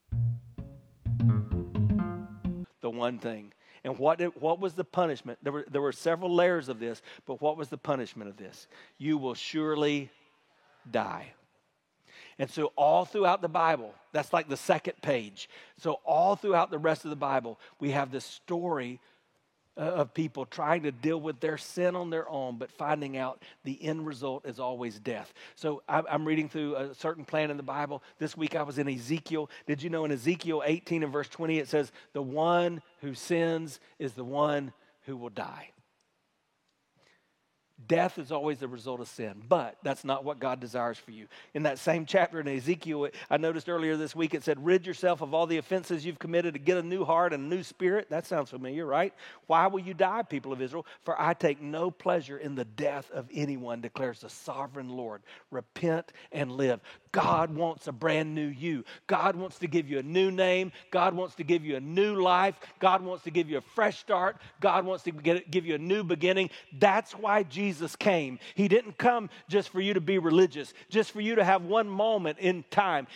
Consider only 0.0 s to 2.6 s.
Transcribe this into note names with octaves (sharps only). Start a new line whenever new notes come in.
A#2
C#3
A#2
A#2
G#2
F2
G#2
G#3
F3
F3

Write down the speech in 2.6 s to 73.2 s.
The one thing. And what, did, what was the punishment? There were, there were several layers of this, but what was the punishment of this? You will surely die. And so, all throughout the Bible, that's like the second page. So, all throughout the rest of the Bible, we have this story Uh, of people trying to deal with their sin on their own, but finding out the end result is always death. So I'm reading through a certain plan in the Bible. This week I was in Ezekiel. Did you know in Ezekiel 18 and verse 20 it says, The one who sins is the one who will die. Death is always the result of sin, but that's not what God desires for you. In that same chapter in Ezekiel, I noticed earlier this week it said, Rid yourself of all the offenses you've committed to get a new heart and a new spirit. That sounds familiar, right? Why will you die, people of Israel? For I take no pleasure in the death of anyone, declares the sovereign Lord. Repent and live. God wants a brand new you. God wants to give you a new name. God wants to give you a new life. God wants to give you a fresh start. God wants to get, give you a new beginning. That's why Jesus came. He didn't come just for you to be religious, just for you to have one moment in time.